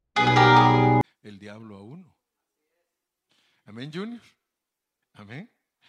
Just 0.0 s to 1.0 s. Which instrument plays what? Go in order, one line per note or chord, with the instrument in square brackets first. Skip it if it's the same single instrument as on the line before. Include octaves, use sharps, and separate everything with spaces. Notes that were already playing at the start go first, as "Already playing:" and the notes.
[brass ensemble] B1 B2 G3 B3 [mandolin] G#4 B4
[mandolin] G#4
G4 A#4
G#4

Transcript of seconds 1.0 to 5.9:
el diablo a uno. Amén, Junior. Amén.